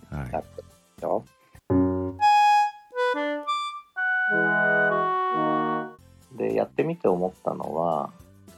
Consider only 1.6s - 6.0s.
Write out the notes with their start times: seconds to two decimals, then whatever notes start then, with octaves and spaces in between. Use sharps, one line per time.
1.70 F#2
2.21 G#5
2.94 B4
3.15 D4
3.47 D6
3.98 F#5
4.30 E3 G#3
4.91 F#4
5.33 D#3 A#3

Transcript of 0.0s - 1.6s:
はやってるでしょ